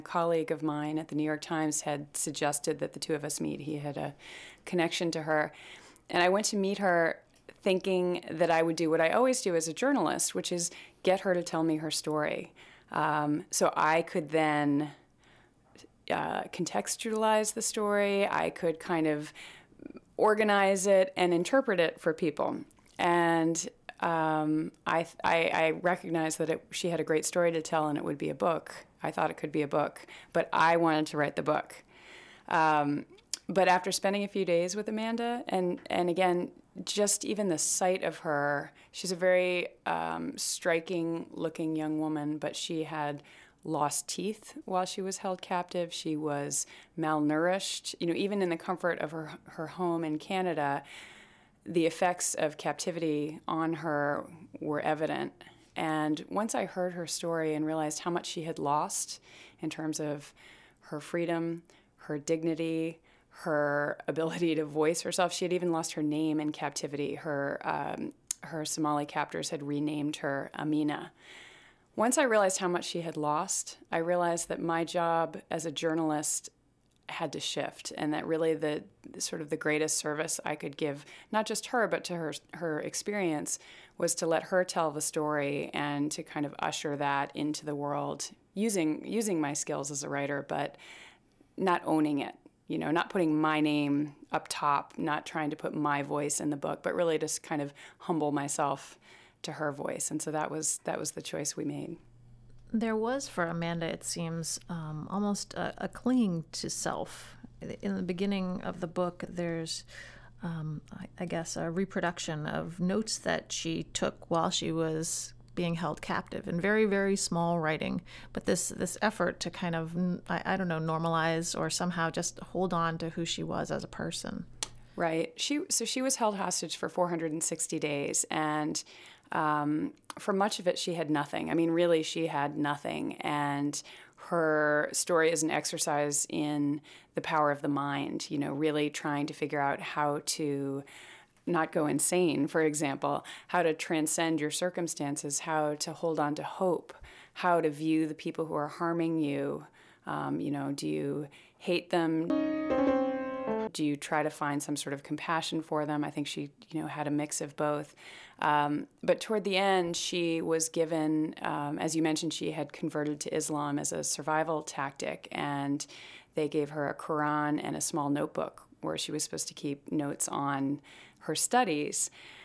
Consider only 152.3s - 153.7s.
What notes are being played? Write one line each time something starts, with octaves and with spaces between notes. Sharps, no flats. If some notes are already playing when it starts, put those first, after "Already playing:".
Already playing: C#4 D#4
C4
C#4
C4
A3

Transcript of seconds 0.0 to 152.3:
a colleague of mine at the New York Times had suggested that the two of us meet. He had a connection to her. And I went to meet her thinking that I would do what I always do as a journalist, which is get her to tell me her story. Um, so I could then uh, contextualize the story, I could kind of organize it and interpret it for people. And um, I, I, I recognized that it, she had a great story to tell and it would be a book. I thought it could be a book, but I wanted to write the book. Um, but after spending a few days with Amanda, and, and again, just even the sight of her, she's a very um, striking looking young woman, but she had lost teeth while she was held captive. She was malnourished. You know, even in the comfort of her, her home in Canada, the effects of captivity on her were evident. And once I heard her story and realized how much she had lost in terms of her freedom, her dignity, her ability to voice herself, she had even lost her name in captivity. Her um, her Somali captors had renamed her Amina. Once I realized how much she had lost, I realized that my job as a journalist had to shift and that really the, sort of the greatest service I could give not just her but to her her experience was to let her tell the story and to kind of usher that into the world using using my skills as a writer but not owning it you know not putting my name up top not trying to put my voice in the book but really just kind of humble myself to her voice. And so that was that was the choice we made there was for Amanda, it seems, um, almost a, a, clinging to self. In the beginning of the book, there's, um, I, I, guess, a reproduction of notes that she took while she was being held captive in very, very small writing. But this this effort to kind of, I, I don't know, normalize or somehow just hold on to who she was as a person. Right. She so she was held hostage for 460 days, and um, for much of it, she had nothing. I mean, really, she had nothing. And her story is an exercise in the power of the mind, you know, really trying to figure out how to not go insane, for example, how to transcend your circumstances, how to hold on to hope, how to view the people who are harming you. Um, you know, do you hate them?